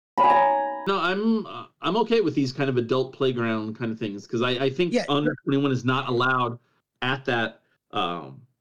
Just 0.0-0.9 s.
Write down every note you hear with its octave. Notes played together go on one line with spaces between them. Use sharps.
B5
G#5
A#5